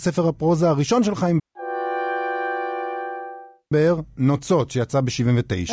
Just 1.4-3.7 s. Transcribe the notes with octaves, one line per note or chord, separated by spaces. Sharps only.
F4 F#4 B4 D5 G5